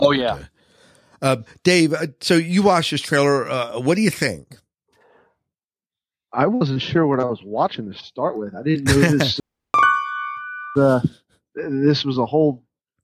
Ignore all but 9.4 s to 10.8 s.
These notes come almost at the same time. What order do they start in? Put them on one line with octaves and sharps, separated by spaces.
D6 C#6 F#6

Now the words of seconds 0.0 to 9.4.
Oh yeah. to. Uh, Dave, uh, so you watched this trailer. Uh, what do you think? I wasn't sure what I was watching to start with. I didn't know this